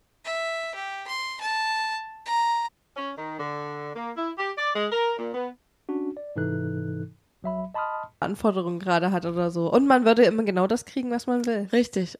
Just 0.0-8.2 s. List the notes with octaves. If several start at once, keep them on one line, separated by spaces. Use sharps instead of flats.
E5
G4
C6
A5
A#5
C#4
D#3
D3
A#3
E4
G4
D5
G#3
A#4
A#2
B3
C#4 D4 F#4
D5
G#2 C3 E3 D#4 A4 F#6
A#1 F#3 E5 B5
D#5 A5 B5 C6 D#6 F6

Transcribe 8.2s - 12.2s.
Anforderungen gerade hat oder so. Und man würde immer genau das kriegen, was man will. Richtig.